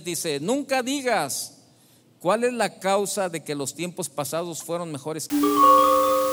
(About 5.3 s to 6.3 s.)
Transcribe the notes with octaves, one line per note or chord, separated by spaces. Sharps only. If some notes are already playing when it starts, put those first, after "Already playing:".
Already playing: D4
G#4 D6
C#6
C5 D6
D6
C5 D#6
C5 D#6